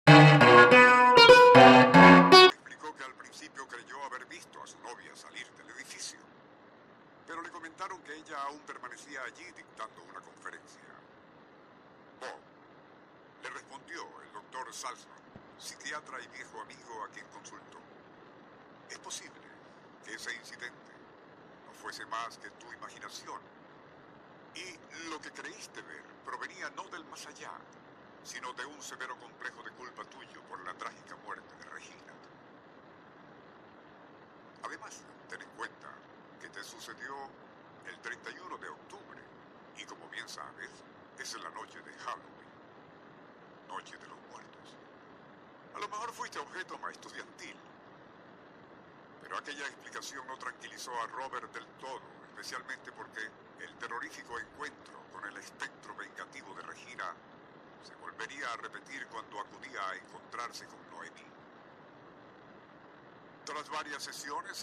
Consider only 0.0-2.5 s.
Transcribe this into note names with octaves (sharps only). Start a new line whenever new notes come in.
D3
A#2
B3
A#4
B4
B2
F2
F#4